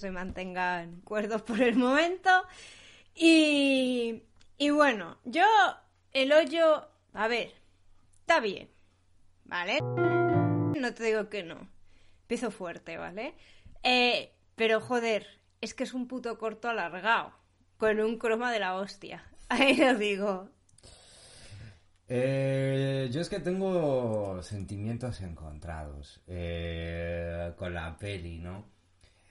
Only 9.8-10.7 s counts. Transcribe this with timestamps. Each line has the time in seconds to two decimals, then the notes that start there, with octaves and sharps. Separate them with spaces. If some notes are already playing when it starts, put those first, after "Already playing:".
Already playing: B2 G#4
9.97 F4
10.04 E4
10.11 F4
10.28 A2 E3 D4 E4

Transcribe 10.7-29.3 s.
No te digo que no. Empiezo fuerte, ¿vale? Eh, pero joder, es que es un puto corto alargado, con un croma de la hostia. Ahí lo digo. Eh, yo es que tengo sentimientos encontrados eh, con la peli, ¿no?